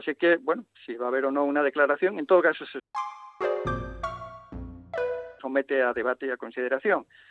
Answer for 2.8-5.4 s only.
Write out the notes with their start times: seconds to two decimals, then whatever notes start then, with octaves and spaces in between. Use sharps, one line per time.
2.95 G#5 C6 D6
3.41 F#4 G#4 A#4 C5 D5
3.65 G#1 F2 A#2 F3 D6 G6
4.03 E5 C#6 F6
4.52 A#1 F2
4.94 B4 D5 E5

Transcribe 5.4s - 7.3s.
somete a debate y a consideración.